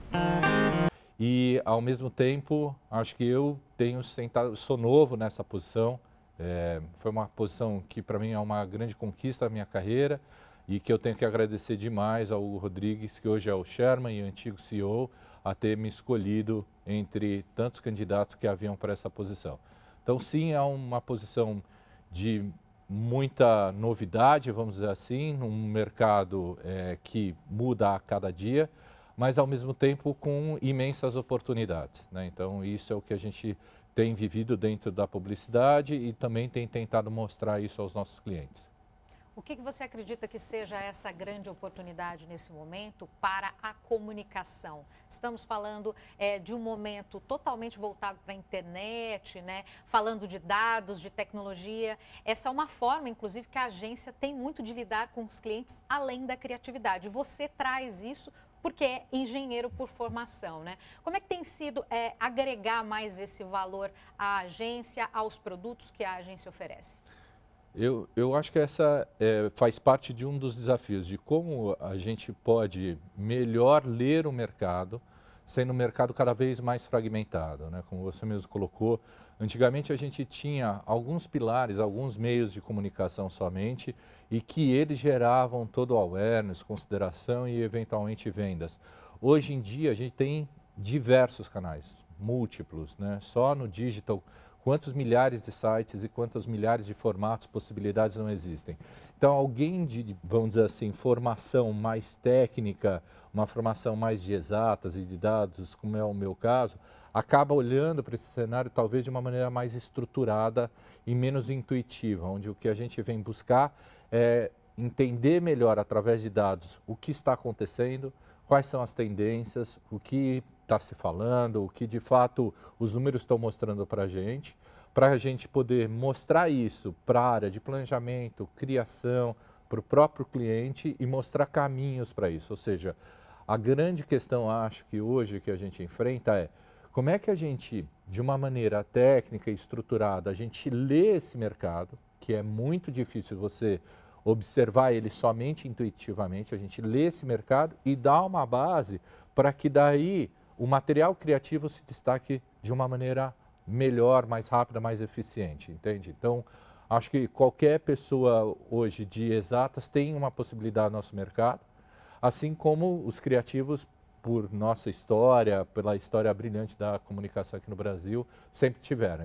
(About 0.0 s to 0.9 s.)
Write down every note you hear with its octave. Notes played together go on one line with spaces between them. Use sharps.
D#3 F3
G#3 C4 G4
F3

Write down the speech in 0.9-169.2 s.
e, ao mesmo tempo, acho que eu tenho sentado, sou novo nessa posição. É, foi uma posição que, para mim, é uma grande conquista da minha carreira e que eu tenho que agradecer demais ao Rodrigues, que hoje é o Sherman e antigo CEO, a ter me escolhido entre tantos candidatos que haviam para essa posição. Então, sim, é uma posição de muita novidade, vamos dizer assim, num mercado é, que muda a cada dia, mas ao mesmo tempo com imensas oportunidades. Né? Então, isso é o que a gente tem vivido dentro da publicidade e também tem tentado mostrar isso aos nossos clientes. O que, você acredita que seja essa grande oportunidade nesse momento para a comunicação? Estamos falando é, de um momento totalmente voltado para a internet, né? falando de dados, de tecnologia. Essa é uma forma, inclusive, que a agência tem muito de lidar com os clientes além da criatividade. Você traz isso porque é engenheiro por formação, né? Como é que tem sido é, agregar mais esse valor à agência, aos produtos que a agência oferece? Eu, eu acho que essa é, faz parte de um dos desafios de como a gente pode melhor ler o mercado, sendo um mercado cada vez mais fragmentado. Né? Como você mesmo colocou, antigamente a gente tinha alguns pilares, alguns meios de comunicação somente e que eles geravam todo o awareness, consideração e eventualmente vendas. Hoje em dia a gente tem diversos canais, múltiplos, né? só no digital quantos milhares de sites e quantos milhares de formatos, possibilidades não existem. Então, alguém de, vamos dizer assim, formação mais técnica, uma formação mais de exatas e de dados, como é o meu caso, acaba olhando para esse cenário talvez de uma maneira mais estruturada e menos intuitiva, onde o que a gente vem buscar é entender melhor através de dados o que está acontecendo, quais são as tendências, o que está se falando, o que de fato os números estão mostrando para a gente, para a gente poder mostrar isso para a área de planejamento, criação, para o próprio cliente e mostrar caminhos para isso. Ou seja, a grande questão, acho que hoje que a gente enfrenta é como é que a gente, de uma maneira técnica e estruturada, a gente lê esse mercado, que é muito difícil você observar ele somente intuitivamente, a gente lê esse mercado e dá uma base para que daí o material criativo se destaque de uma maneira melhor, mais rápida, mais eficiente, entende? Então, acho que qualquer pessoa hoje de exatas tem uma possibilidade no nosso mercado, assim como os criativos, por nossa história, pela história brilhante da comunicação aqui no Brasil, sempre tiveram.